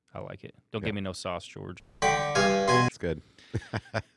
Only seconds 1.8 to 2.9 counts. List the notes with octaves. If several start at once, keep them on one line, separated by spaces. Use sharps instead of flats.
D3 G5 B5
G2 F5 G#5
B2 G#5 C6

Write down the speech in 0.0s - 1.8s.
I like it. Don't give me no sauce, George.